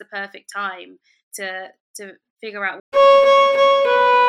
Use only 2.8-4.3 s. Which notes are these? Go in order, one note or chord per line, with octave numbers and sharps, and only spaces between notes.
C#5
C#5
C#5
B4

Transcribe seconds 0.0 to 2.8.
the perfect time to to figure out